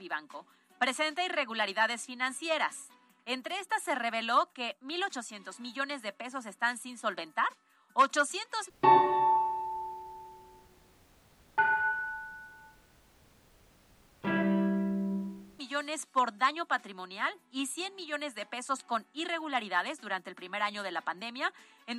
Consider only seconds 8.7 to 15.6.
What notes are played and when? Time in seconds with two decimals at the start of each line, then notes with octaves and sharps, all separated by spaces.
8.83 F#4 A5
11.58 A5 F#6
14.25 G3 E4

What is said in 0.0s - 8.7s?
Vivanco presenta irregularidades financieras. Entre estas se reveló que 1.800 millones de pesos están sin solventar, 800